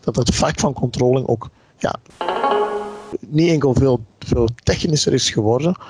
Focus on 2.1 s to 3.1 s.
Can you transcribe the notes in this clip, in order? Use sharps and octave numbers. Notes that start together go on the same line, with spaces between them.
F3
F#3
A#3
C#4
G#3